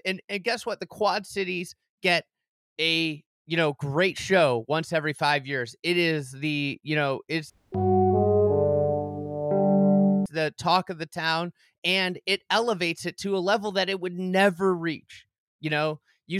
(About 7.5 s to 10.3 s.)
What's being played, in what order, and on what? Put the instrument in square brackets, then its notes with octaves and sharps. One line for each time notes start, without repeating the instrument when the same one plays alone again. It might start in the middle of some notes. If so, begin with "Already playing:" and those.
[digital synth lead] G2 [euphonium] F#4
[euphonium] G#3
D3
D3
[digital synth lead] G3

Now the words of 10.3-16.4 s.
the talk of the town and it elevates it to a level that it would never reach you know you